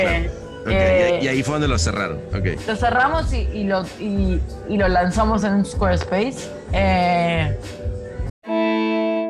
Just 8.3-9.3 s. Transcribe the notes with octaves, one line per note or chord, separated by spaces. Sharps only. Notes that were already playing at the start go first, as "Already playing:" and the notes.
A3 E4